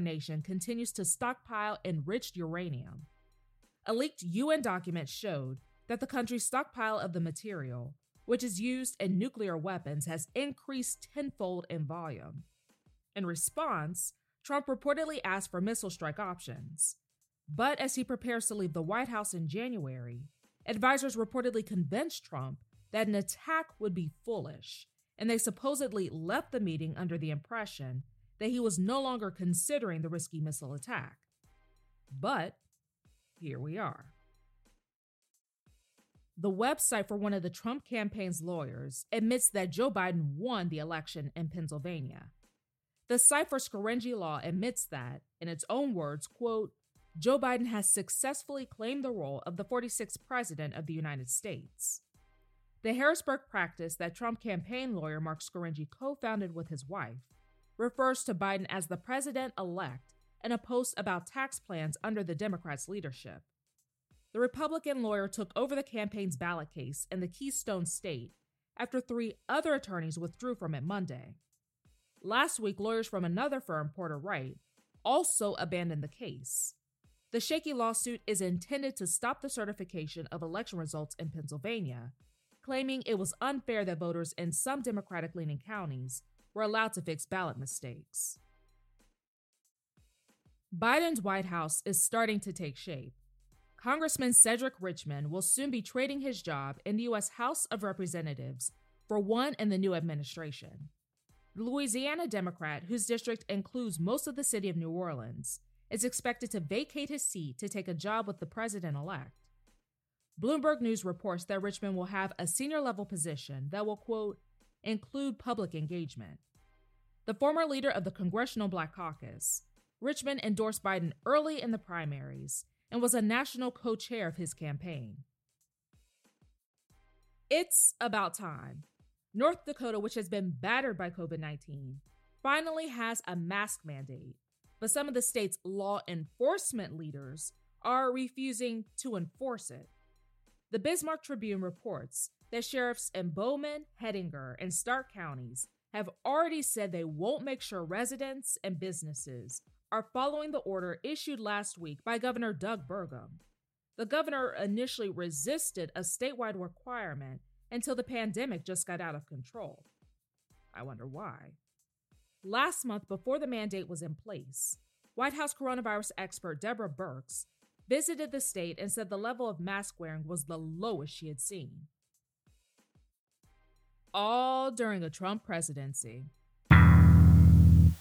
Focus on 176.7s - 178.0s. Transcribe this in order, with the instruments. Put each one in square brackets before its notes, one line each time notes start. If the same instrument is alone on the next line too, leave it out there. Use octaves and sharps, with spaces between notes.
[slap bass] E2 G2 B2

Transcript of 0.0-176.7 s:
nation continues to stockpile enriched uranium. A leaked UN document showed that the country's stockpile of the material, which is used in nuclear weapons, has increased tenfold in volume. In response, Trump reportedly asked for missile strike options. But as he prepares to leave the White House in January, advisors reportedly convinced Trump that an attack would be foolish, and they supposedly left the meeting under the impression that he was no longer considering the risky missile attack. But here we are. The website for one of the Trump campaign's lawyers admits that Joe Biden won the election in Pennsylvania. The site for Law admits that, in its own words, quote, Joe Biden has successfully claimed the role of the 46th president of the United States. The Harrisburg practice that Trump campaign lawyer Mark Scaringi co founded with his wife refers to Biden as the president elect in a post about tax plans under the Democrats' leadership. The Republican lawyer took over the campaign's ballot case in the Keystone state after three other attorneys withdrew from it Monday. Last week, lawyers from another firm, Porter Wright, also abandoned the case. The shaky lawsuit is intended to stop the certification of election results in Pennsylvania claiming it was unfair that voters in some Democratic leaning counties were allowed to fix ballot mistakes. Biden's White House is starting to take shape. Congressman Cedric Richmond will soon be trading his job in the U.S. House of Representatives for one in the new administration. The Louisiana Democrat, whose district includes most of the city of New Orleans, is expected to vacate his seat to take a job with the president elect. Bloomberg News reports that Richmond will have a senior level position that will, quote, include public engagement. The former leader of the Congressional Black Caucus, Richmond endorsed Biden early in the primaries and was a national co chair of his campaign. It's about time. North Dakota, which has been battered by COVID 19, finally has a mask mandate, but some of the state's law enforcement leaders are refusing to enforce it. The Bismarck Tribune reports that sheriffs in Bowman, Hettinger, and Stark counties have already said they won't make sure residents and businesses are following the order issued last week by Governor Doug Burgum. The governor initially resisted a statewide requirement until the pandemic just got out of control. I wonder why. Last month, before the mandate was in place, White House coronavirus expert Deborah Birx visited the state and said the level of mask wearing was the lowest she had seen. All during the Trump presidency.